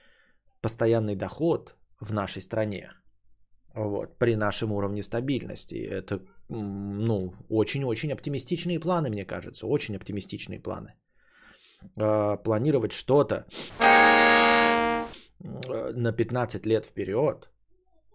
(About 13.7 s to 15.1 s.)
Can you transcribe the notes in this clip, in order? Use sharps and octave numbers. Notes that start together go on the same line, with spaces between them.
G#3 A#3 D#4 G4 G#4 C5 C#5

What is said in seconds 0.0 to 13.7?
Постоянный доход в нашей стране, вот, при нашем уровне стабильности, это, ну, очень-очень оптимистичные планы, мне кажется, очень оптимистичные планы. А, планировать что-то